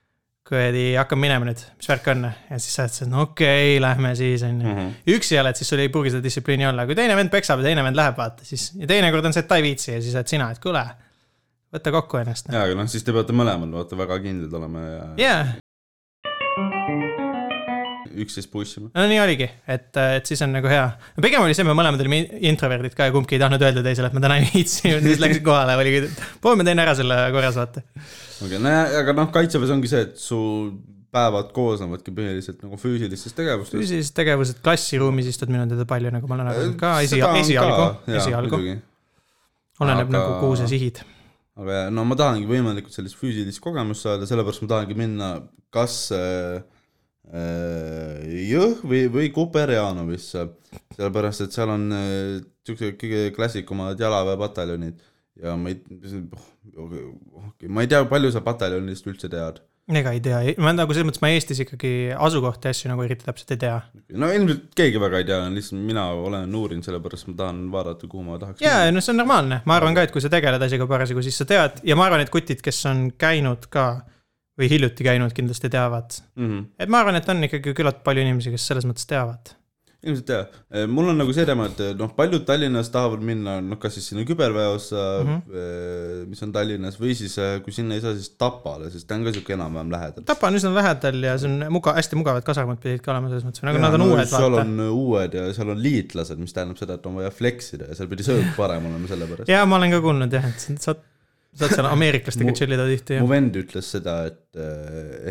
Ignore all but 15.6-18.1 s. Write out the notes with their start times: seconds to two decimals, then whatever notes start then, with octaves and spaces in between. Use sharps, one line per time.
16.25 D5
16.41 C#5
16.57 G3
16.72 G4
16.88 D3
17.01 A#4
17.18 C#4
17.33 B3
17.51 D#5
17.68 B3
17.85 B5